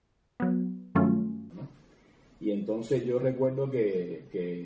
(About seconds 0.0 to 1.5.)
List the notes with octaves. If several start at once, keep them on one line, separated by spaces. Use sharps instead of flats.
F#3 B3
G2 D#3 F#3 A3 C#4 F4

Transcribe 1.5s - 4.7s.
¿no? Y entonces yo recuerdo que,